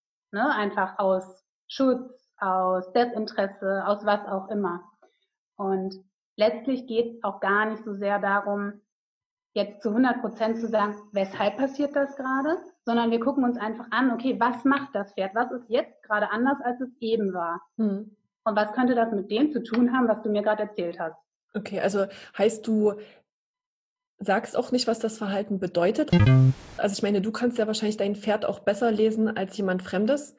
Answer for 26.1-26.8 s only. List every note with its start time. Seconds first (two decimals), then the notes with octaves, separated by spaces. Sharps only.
26.13 F3
26.20 G#2
26.26 C3